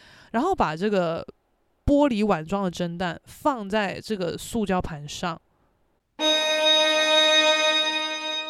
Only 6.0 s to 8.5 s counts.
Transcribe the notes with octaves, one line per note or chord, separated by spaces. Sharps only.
D#4 D#6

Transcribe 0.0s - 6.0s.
然后把这个玻璃碗装的蒸蛋放在这个塑胶盘上，